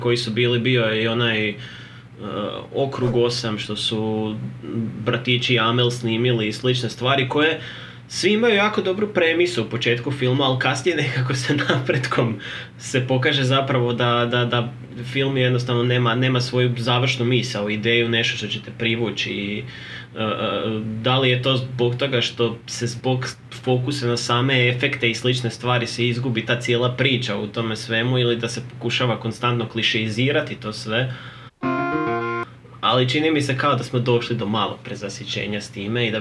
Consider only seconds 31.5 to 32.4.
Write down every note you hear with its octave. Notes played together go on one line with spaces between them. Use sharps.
C3 F4
C#3
D#3
A#2
F4